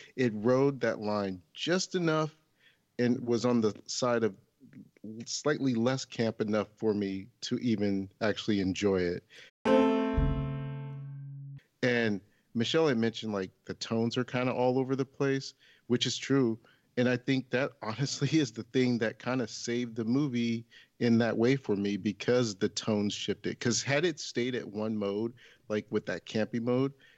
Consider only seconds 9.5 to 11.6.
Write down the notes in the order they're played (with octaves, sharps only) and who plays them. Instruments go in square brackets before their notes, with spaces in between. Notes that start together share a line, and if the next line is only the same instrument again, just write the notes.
[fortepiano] A3 C4
[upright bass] C#3